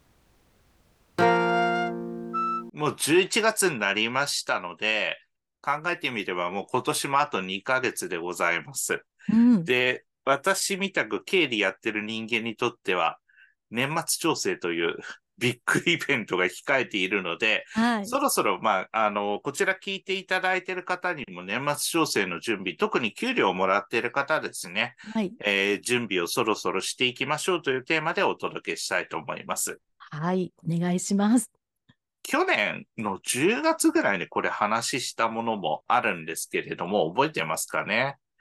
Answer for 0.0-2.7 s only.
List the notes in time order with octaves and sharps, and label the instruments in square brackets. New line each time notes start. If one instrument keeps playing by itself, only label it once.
[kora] F3 A#3 A#4 [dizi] F5
[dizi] E6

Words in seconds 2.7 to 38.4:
もう11月になりましたので、考えてみればもう今年もあと2ヶ月でございます。うん。で、私みたく経理やってる人間にとっては、年末調整というビッグイベントが控えているので、はい。そろそろ、まあ、あの、こちら聞いていただいている方にも年末調整の準備、特に給料をもらっている方ですね、はい。えー準備をそろそろしていきましょうというテーマでお届けしたいと思います。はい。お願いします。去年の10月ぐらいにこれ話したものもあるんですけれども、覚えてますかね？